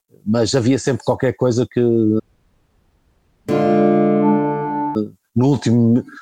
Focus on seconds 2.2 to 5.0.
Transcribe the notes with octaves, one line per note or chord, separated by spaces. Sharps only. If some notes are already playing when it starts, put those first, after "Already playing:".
D3 G#3 F4
D4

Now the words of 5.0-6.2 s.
no último